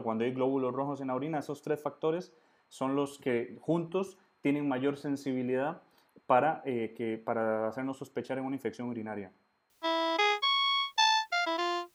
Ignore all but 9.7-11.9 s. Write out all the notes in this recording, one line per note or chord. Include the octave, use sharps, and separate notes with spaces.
E4
G#4
C#6
A5
F5
E4
F4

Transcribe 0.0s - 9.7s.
Cuando hay glóbulos rojos en la orina, esos tres factores son los que juntos tienen mayor sensibilidad para, eh, que, para hacernos sospechar en una infección urinaria.